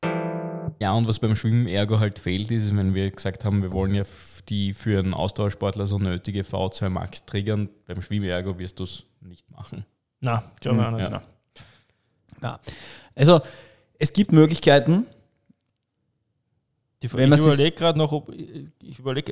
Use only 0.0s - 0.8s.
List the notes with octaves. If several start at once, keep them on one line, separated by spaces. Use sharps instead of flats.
E3 F3 G3 E4 A4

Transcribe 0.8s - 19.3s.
Ja, und was beim Schwimmen-Ergo halt fehlt, ist, wenn wir gesagt haben, wir wollen ja die für einen Ausdauersportler so nötige V2 Max triggern, beim Schwimmen-Ergo wirst du es nicht machen. Na, glaube ich auch nicht. Ja. na. Ja. Also es gibt Möglichkeiten, Die, Wenn ich überlege gerade noch, ob ich überlege